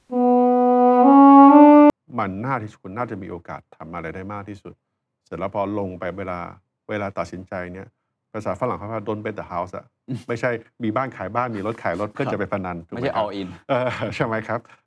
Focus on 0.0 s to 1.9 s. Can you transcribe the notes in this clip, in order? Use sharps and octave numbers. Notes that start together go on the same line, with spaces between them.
B3
C#4
D4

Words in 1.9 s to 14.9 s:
มันน่าที่คุณน่าจะมีโอกาสทำอะไรได้มากที่สุดเสร็จแล้วพอลงไปเวลาเวลาตัดสินใจเนี่ย ภาษาฝรั่งเขาว่า don't bet the house อะ ไม่ใช่ มีบ้านขายบ้านมีรถขายรถเพื่อครับจะไปพนันถูกไม่หใช่ครับ all in เออใช่ไหมครับ